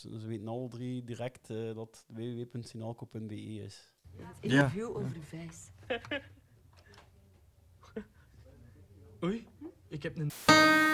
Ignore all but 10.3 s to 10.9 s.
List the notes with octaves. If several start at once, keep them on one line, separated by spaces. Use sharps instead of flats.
D#4